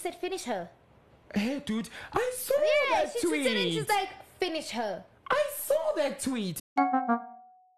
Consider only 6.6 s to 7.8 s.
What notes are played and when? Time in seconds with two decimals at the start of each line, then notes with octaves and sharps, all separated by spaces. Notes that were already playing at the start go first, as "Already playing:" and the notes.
6.77 C#4 F#5
6.93 C4
7.08 A#3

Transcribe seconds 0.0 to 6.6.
said finish her? Hey, dude, I saw Yeah, that she, tweet. she said it. She's like finish her. I saw that tweet,